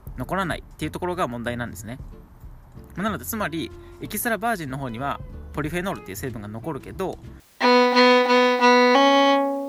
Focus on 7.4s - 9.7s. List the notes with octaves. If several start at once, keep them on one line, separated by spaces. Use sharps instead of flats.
B3
B3
B3
B3
C#4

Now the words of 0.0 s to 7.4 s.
残らないっていうところが問題なんですね。なのでつまりエキストラバージンの方にはポリフェノールっていう成分が残るけど